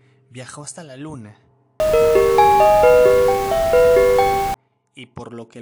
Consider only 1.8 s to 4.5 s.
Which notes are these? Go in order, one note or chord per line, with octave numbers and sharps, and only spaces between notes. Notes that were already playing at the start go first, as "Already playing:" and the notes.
Already playing: D#5
A#4
G4
G#5
D#5
B4
G4
G5
E5
B4
G4
G5